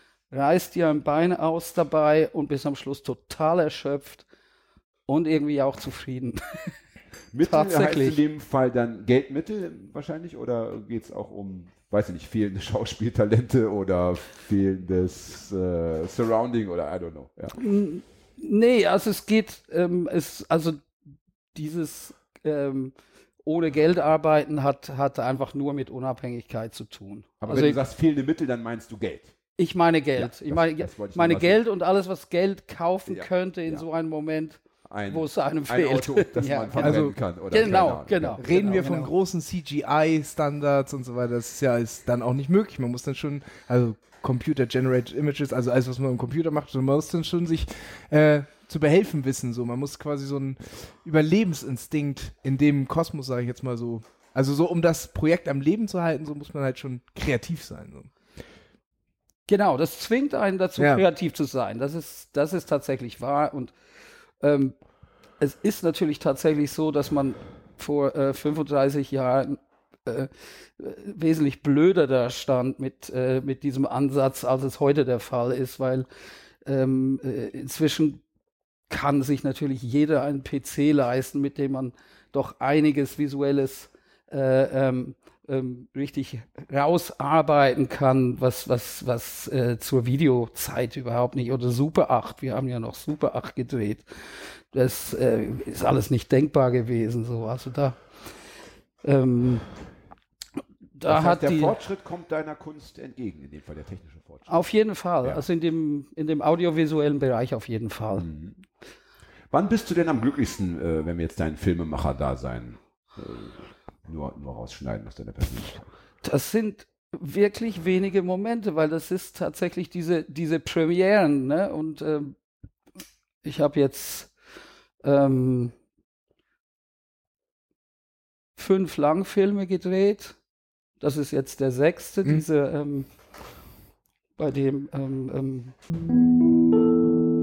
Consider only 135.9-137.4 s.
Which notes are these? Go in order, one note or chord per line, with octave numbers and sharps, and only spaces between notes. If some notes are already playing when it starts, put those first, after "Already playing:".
Already playing: E3
B3
E4
A4
E3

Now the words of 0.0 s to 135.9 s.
reißt dir ein Bein aus dabei und bist am Schluss total erschöpft und irgendwie auch zufrieden. Mittel Tatsächlich. heißt in dem Fall dann Geldmittel wahrscheinlich oder geht es auch um, weiß ich nicht, fehlende Schauspieltalente oder fehlendes äh, Surrounding oder I don't know. Ja. Nee, also es geht, ähm, es, also dieses ähm, ohne Geld arbeiten hat, hat einfach nur mit Unabhängigkeit zu tun. Aber also wenn du sagst fehlende Mittel, dann meinst du Geld. ich meine Geld. Ja, ich meine, das- ich meine Geld und alles, was Geld kaufen Ja, könnte in ja. so einem Moment, Ein, wo es einem ein fehlt. Auto, das Ja, man genau. verbrennen Also, kann. Oder Genau, genau. Reden wir von genau. großen CGI-Standards und so weiter, das ist ja ist dann auch nicht möglich. Man muss dann schon, also Computer-Generated Images, also alles, was man im Computer macht, man muss dann schon sich äh, zu behelfen wissen. So, man muss quasi so einen Überlebensinstinkt in dem Kosmos, sage ich jetzt mal so. Also so, um das Projekt am Leben zu halten, so muss man halt schon kreativ sein. So. Genau, das zwingt einen dazu, Ja. kreativ zu sein. Das ist, das ist tatsächlich wahr. Und ähm, es ist natürlich tatsächlich so, dass man vor äh, 35 Jahren äh, äh, wesentlich blöder da stand mit, äh, mit diesem Ansatz, als es heute der Fall ist, weil ähm, äh, inzwischen kann sich natürlich jeder einen PC leisten, mit dem man doch einiges Visuelles äh, ähm, ähm, richtig rausarbeiten kann, was, was, was äh, zur Videozeit überhaupt nicht, oder Super 8, wir haben ja noch Super 8 gedreht. Das äh, ist alles nicht denkbar gewesen, so. Also da, ähm, da Das heißt, hat der die, Fortschritt kommt deiner Kunst entgegen, in dem Fall der technische Fortschritt. auf jeden Fall, Ja. also in dem, in dem audiovisuellen Bereich auf jeden Fall. Mhm. Wann bist du denn am glücklichsten, äh, wenn wir jetzt dein Filmemacher-Dasein äh, nur, nur rausschneiden aus deiner Persönlichkeit? Das sind wirklich wenige Momente, weil das ist tatsächlich diese, diese Premieren, ne? Und ähm, ich habe jetzt ähm, fünf Langfilme gedreht. Das ist jetzt der sechste, Mhm. diese, ähm, bei dem ähm, ähm,